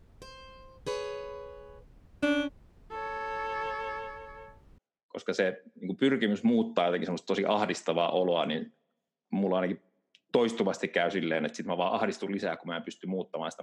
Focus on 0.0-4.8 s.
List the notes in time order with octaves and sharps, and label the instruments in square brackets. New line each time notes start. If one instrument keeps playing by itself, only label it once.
[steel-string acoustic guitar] C5
G#4 B4 C#5
[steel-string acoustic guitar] C#4 [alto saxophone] D4
[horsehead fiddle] A4 C#5